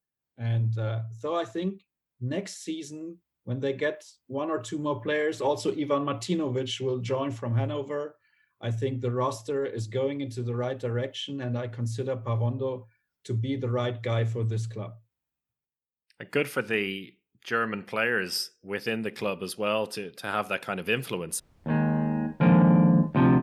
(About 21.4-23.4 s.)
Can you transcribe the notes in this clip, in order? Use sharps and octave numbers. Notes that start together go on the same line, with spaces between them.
D#2 D#3 G#3
D#2 D3 F3 G#3 A#4
D2 C3 F3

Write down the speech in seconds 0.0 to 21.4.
And uh, so I think next season when they get one or two more players, also Ivan Martinovic will join from Hanover. I think the roster is going into the right direction, and I consider Parrondo to be the right guy for this club. Good for the German players within the club as well to to have that kind of influence.